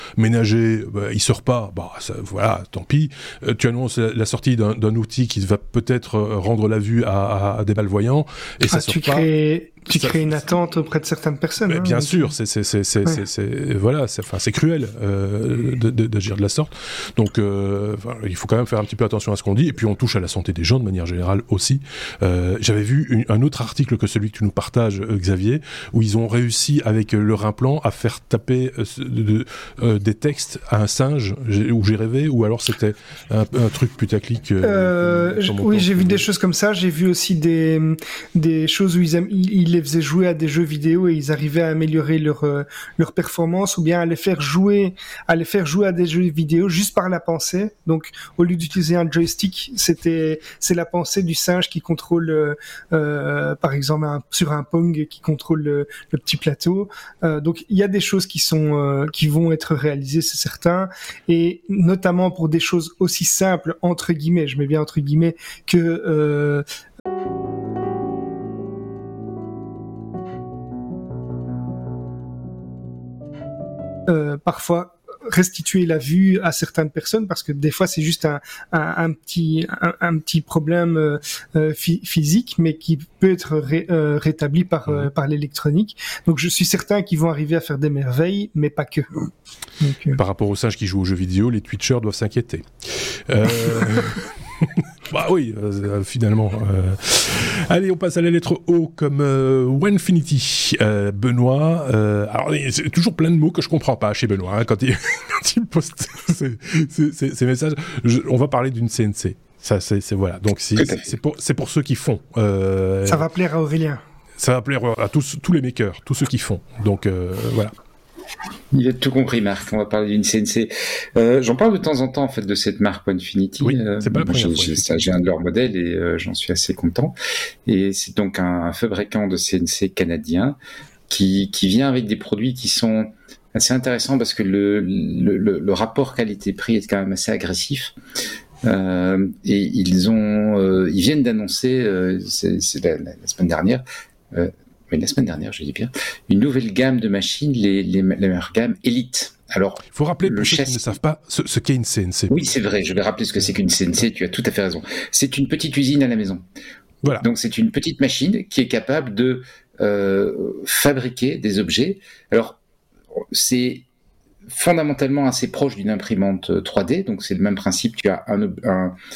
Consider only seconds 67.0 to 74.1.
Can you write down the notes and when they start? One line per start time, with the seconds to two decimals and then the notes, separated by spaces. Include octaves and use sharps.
67.05 G3 F#4
67.25 A1
67.44 A1
67.64 A2
67.76 F#4
67.83 G3 G4
68.02 A1
68.21 A1
68.41 A2
68.59 G3
68.79 A1
68.99 A1
69.17 A2
69.28 F#4
69.36 G3 E4
69.56 A1
69.75 A1
69.95 A2
70.14 F#3 F#4
70.33 B1
70.52 B1
70.71 B2
70.90 F#3
71.10 B1
71.29 B1
71.48 B2
71.68 F#3
71.86 B1
72.06 B1
72.25 B2
72.44 F#3
72.63 B1
72.83 B1
73.02 B2
73.21 D3 D5
73.40 F#1 E5
73.60 F#3 D5
73.79 F#2 E5